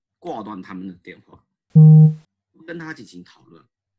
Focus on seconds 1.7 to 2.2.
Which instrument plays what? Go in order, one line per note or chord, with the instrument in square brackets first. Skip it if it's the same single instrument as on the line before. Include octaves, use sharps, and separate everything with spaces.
[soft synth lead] D#3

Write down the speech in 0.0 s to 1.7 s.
挂断他们的电话，